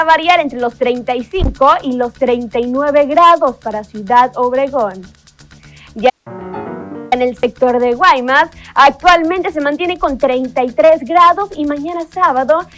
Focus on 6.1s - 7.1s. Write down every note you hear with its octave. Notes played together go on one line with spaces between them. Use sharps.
A#2 F#3
D#2 F#3
A1 F#2 A2 G#4 A5
E3 F#3 A#3 B3 E4
G2
D3 A#3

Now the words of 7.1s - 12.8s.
en el sector de Guaymas, actualmente se mantiene con 33 grados y mañana sábado